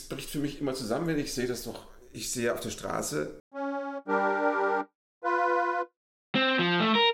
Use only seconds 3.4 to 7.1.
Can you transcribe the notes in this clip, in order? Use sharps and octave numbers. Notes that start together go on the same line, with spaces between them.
C#4
G3 D4 G4 A#4
F4 B4
C4
F3
A3
A#4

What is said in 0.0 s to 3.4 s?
bricht für mich immer zusammen, wenn ich sehe das doch, ich sehe auf der Straße